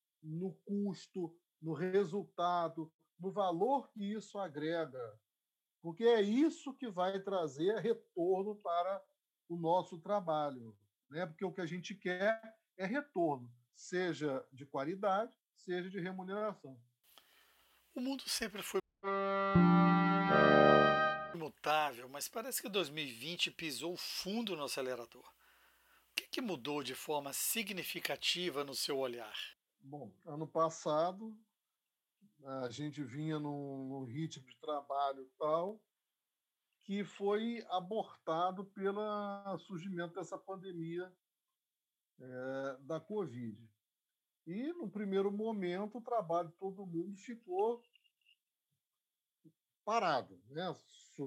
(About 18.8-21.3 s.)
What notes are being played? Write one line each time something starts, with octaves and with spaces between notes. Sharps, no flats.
G3
F3 D4
D2 D#5 G5